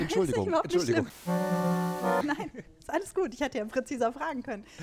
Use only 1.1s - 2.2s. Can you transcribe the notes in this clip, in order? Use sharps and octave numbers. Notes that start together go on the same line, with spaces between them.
F3 D4 F#4 D5
F#3
F3
F3
F#3 B3 D4 F4 A#4 D5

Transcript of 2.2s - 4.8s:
Nein, ist alles gut. Ich hätte ja präziser fragen können.